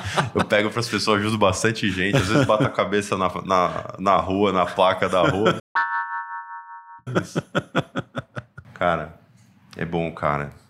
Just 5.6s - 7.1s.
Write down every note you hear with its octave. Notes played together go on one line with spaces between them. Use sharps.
A#5 C#6 E6 F#6 G6 A6